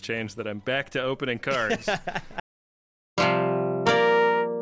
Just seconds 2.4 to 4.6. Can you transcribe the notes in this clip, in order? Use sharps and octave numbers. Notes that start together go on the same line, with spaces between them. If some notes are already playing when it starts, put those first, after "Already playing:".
C3 F3 G3
A#3 A#4 D5